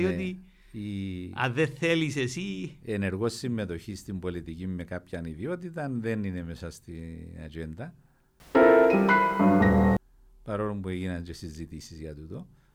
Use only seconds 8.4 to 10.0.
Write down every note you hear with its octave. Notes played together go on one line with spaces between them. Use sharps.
C4 E4 F4 A4 A#4
G3 D#7
B5 F#6 C7
G2 F#3
D#1 A#6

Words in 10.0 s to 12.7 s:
Παρόλο που έγιναν και συζητήσεις για τούτο.